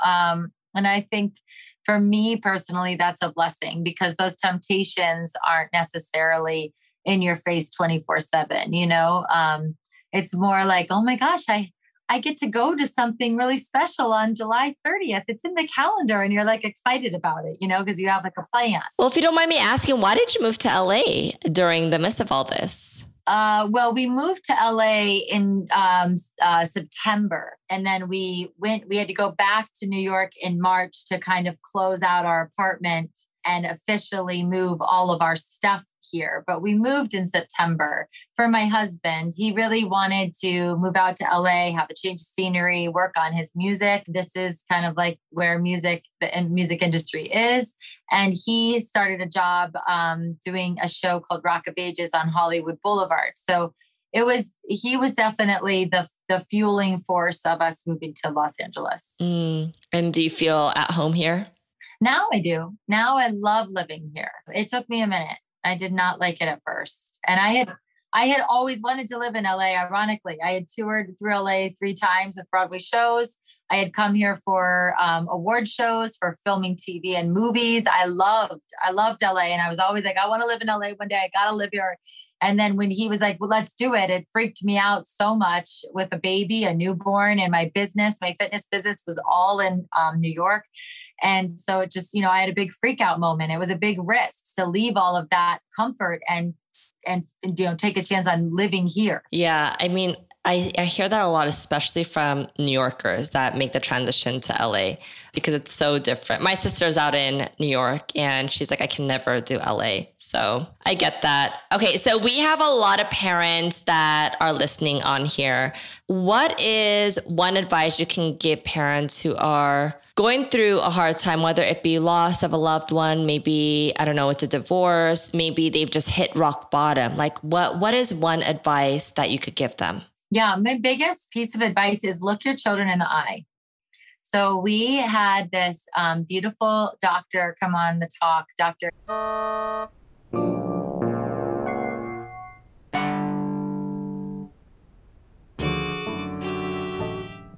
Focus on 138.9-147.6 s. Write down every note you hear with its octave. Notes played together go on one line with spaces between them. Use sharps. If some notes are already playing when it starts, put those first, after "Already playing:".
A3 D#5
C#2 A#2 F3 F#3 D4 D6
A#2
F#5 C#6 C7
D3 G3 F#5
D2 D3 D#3 F3 F#4 G#4 C#5 D6
F#2 D3 A3 E4
F#4 G4 E5
A1 A4 D#5